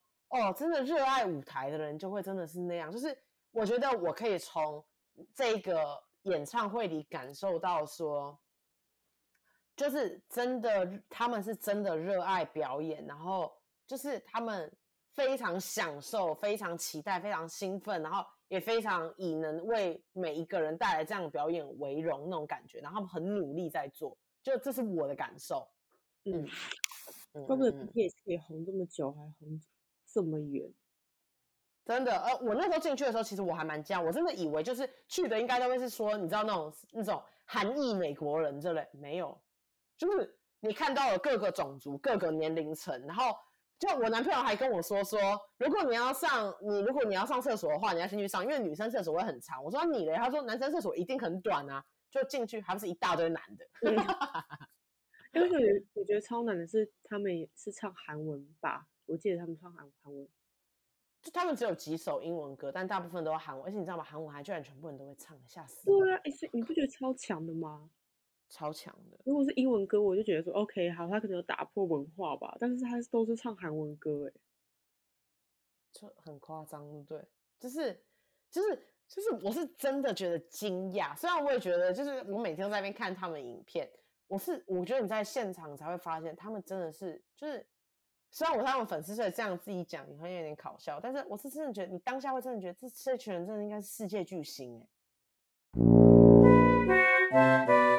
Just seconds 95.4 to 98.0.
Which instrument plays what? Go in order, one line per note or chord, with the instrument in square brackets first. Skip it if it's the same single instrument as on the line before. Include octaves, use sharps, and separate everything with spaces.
[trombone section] A#1
[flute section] B4
F#4 C5
[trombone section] C3 [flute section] C5 E5 A5
[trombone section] B2 [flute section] B4 D5